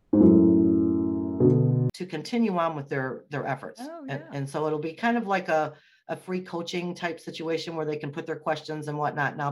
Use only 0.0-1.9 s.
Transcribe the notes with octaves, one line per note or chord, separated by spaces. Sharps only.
G#2
F#2 A2
B2 D3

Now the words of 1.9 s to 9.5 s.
to continue on with their their efforts. Oh, yeah. and, and so it'll be kind of like a a free coaching type situation where they can put their questions and whatnot, and I'll